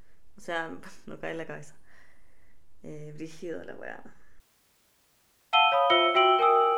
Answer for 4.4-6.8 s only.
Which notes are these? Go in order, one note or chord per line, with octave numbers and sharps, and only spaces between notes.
F5 F#5 A5 E6 D#7 G7
C#5 F5 B5 D#6
F4 C5 E5 E6 C#7 G7
F#4 E5 G5 E6 D7 F#7
A#4 G5 G#5 D#6 E6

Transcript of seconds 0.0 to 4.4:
O sea, no cae la cabeza. Eh, brígido la weá.